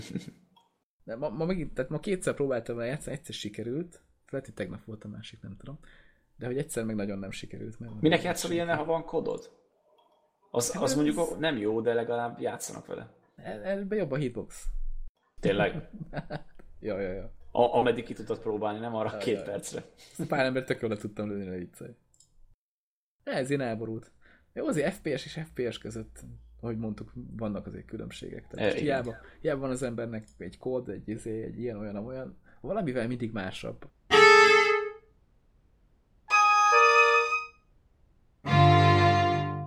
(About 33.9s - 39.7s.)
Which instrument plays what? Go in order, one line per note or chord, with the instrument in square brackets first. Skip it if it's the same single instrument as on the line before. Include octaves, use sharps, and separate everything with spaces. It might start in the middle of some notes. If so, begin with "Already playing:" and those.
[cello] G#4 A4
[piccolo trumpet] G#5 [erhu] D#6
[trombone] A#4 [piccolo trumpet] D5
[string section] G2 D3 F4